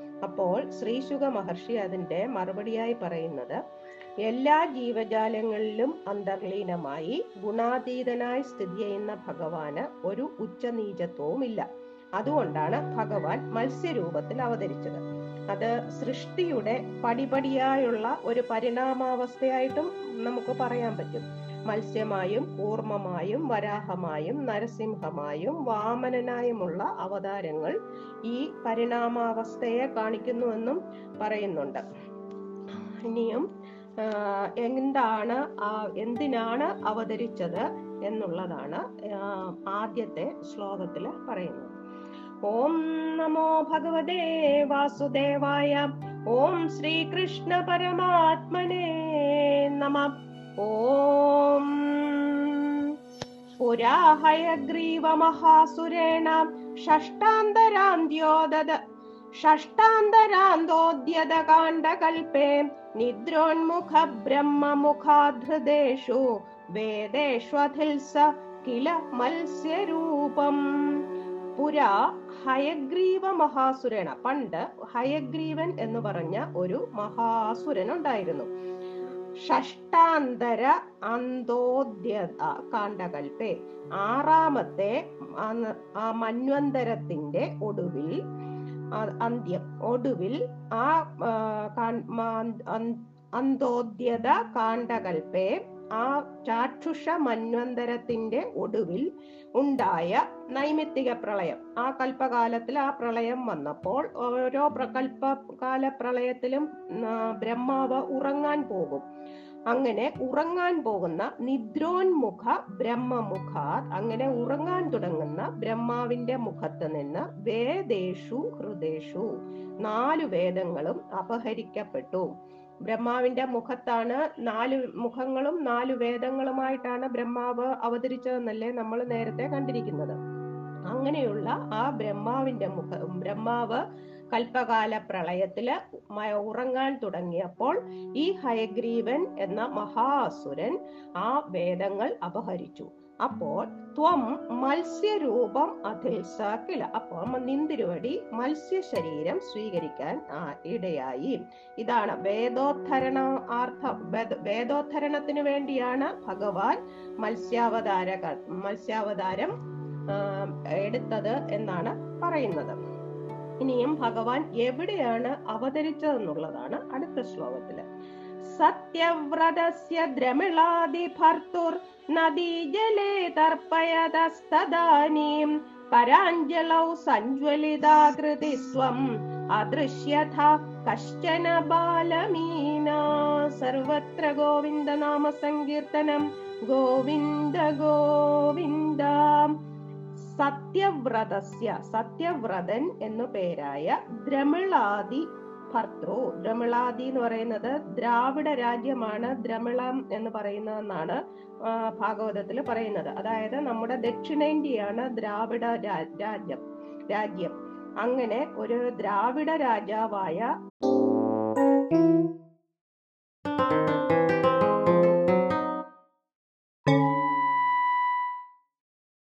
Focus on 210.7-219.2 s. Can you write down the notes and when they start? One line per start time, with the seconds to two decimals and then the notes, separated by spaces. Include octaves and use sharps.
210.83 A2 C4 D4 G4
211.56 C#4 B4 A#5
211.91 E3 E4 F4
213.45 D4
213.58 C4
213.70 D#3
213.87 D4
214.10 E3
214.29 G4
214.43 C4
214.61 G#3
214.86 F3
215.03 A4
215.28 F#3
215.50 D#4
216.87 D3 C#4 B5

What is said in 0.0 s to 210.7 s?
അപ്പോൾ ശ്രീശുഖ മഹർഷി അതിന്റെ മറുപടിയായി പറയുന്നത് എല്ലാ ജീവജാലങ്ങളിലും അന്തർലീനമായി ഗുണാതീതനായി സ്ഥിതി ചെയ്യുന്ന ഭഗവാന് ഒരു ഉച്ചനീചത്വവുമില്ല. അതുകൊണ്ടാണ് ഭഗവാൻ മത്സ്യരൂപത്തിൽ അവതരിച്ചത്. അത് സൃഷ്ടിയുടെ പടിപടിയായുള്ള ഒരു പരിണാമാവസ്ഥയായിട്ടും നമുക്ക് പറയാൻ പറ്റും. മത്സ്യമായും കൂർമ്മമായും വരാഹമായും നരസിംഹമായും വാമനനായുമുള്ള അവതാരങ്ങൾ ഈ പരിണാമാവസ്ഥയെ കാണിക്കുന്നുവെന്നും പറയുന്നുണ്ട്. ഇനിയും എന്താണ് എന്തിനാണ് അവതരിച്ചത് എന്നുള്ളതാണ് ആദ്യത്തെ ശ്ലോകത്തിൽ പറയുന്നത്. ഓം നമോ ഭഗവതേ വാസുദേവായ ഓം ശ്രീകൃഷ്ണ പരമാത്മനേ നമ ഓം പുരാഹയഗ്രീവ മഹാസുരേണ ഷഷ്ടാന്തരാന്ത്യോദത ഷഷ്ടാന്തരാന്തോദ്യത നിദ്രോന്മുഖ ബ്രഹ്മമുഖാധൃതേഷു വേദേഷ്വധിൽസ കില മത്സ്യരൂപം. പുരാ ഹയഗ്രീവ മഹാസുരേണ പണ്ട് ഹയഗ്രീവൻ എന്ന് പറഞ്ഞ ഒരു മഹാസുരൻ ഉണ്ടായിരുന്നു ഷഷ്ടാന്തര അന്തോദ്യത കാണ്ടകൽപ്പേ ആറാമത്തെ മന്വന്തരത്തിന്റെ ഒടുവിൽ അന്ത്യം. ഒടുവിൽ ആ അന്തോദ്യത കാണ്ഡകൽപേ ആ ചാക്ഷുഷ മന്വന്തരത്തിന്റെ ഒടുവിൽ ഉണ്ടായ നൈമിത്തിക പ്രളയം. ആ കൽപ്പകാലത്തിൽ ആ പ്രളയം വന്നപ്പോൾ ഓരോ പ്രകൽപ്പകാല പ്രളയത്തിലും ബ്രഹ്മാവ് ഉറങ്ങാൻ പോകും. അങ്ങനെ ഉറങ്ങാൻ പോകുന്ന നിദ്രോന്മുഖ ബ്രഹ്മമുഖ അങ്ങനെ ഉറങ്ങാൻ തുടങ്ങുന്ന ബ്രഹ്മാവിന്റെ മുഖത്ത് നിന്ന് വേദേഷു ഹൃദേഷു നാലു വേദങ്ങളും അപഹരിക്കപ്പെട്ടു. ബ്രഹ്മാവിന്റെ മുഖത്താണ് നാല് മുഖങ്ങളും നാലു വേദങ്ങളുമായിട്ടാണ് ബ്രഹ്മാവ് അവതരിച്ചതെന്നല്ലേ നമ്മൾ നേരത്തെ കണ്ടിരിക്കുന്നത്. അങ്ങനെയുള്ള ആ ബ്രഹ്മാവിന്റെ മുഖ ബ്രഹ്മാവ് കൽപ്പകാല പ്രളയത്തിൽ ഉറങ്ങാൻ തുടങ്ങിയപ്പോൾ ഈ ഹയഗ്രീവൻ എന്ന മഹാസുരൻ ആ വേദങ്ങൾ അപഹരിച്ചു. അപ്പോൾ ത്വം മത്സ്യരൂപം അധിൽസാക്കില്ല അപ്പോൾ നിന്തിരുവടി മത്സ്യ ശരീരം സ്വീകരിക്കാൻ ഇടയായി. ഇതാണ് വേദോദ്ധരണ ആർത്ഥ വേദ- വേദോദ്ധരണത്തിന് വേണ്ടിയാണ് ഭഗവാൻ മത്സ്യാവതാര മത്സ്യാവതാരം എടുത്തത് എന്നാണ് പറയുന്നത്. ഇനിയും ഭഗവാൻ എവിടെയാണ് അവതരിച്ചതെന്നുള്ളതാണ് അടുത്ത ശ്ലോകത്തിൽ സത്യവ്രതസ്യ ദ്രമിളാദി ഭർത്തുർ നദീജലേ തർപ്പയതസ്തദാനീം പരാഞ്ജലൗ സഞ്ജ്വലിതാകൃതി സ്വം അദൃശ്യഥ കശ്ചന ബാലമീന. സർവത്ര ഗോവിന്ദ നാമ സങ്കീർത്തനം ഗോവിന്ദ ഗോവിന്ദ. സത്യവ്രതസ്യ സത്യവ്രതൻ എന്നു പേരായ ദ്രമിളാദി ഭർത്തൃ. ദ്രമിളാദി എന്ന് പറയുന്നത് ദ്രാവിഡ രാജ്യമാണ് ദ്രമിളം എന്ന് പറയുന്നതെന്നാണ് ഭാഗവതത്തിൽ പറയുന്നത്. അതായത് നമ്മുടെ ദക്ഷിണേന്ത്യയാണ് ദ്രാവിഡ രാജ്യം രാജ്യം. അങ്ങനെ ഒരു ദ്രാവിഡ രാജാവായ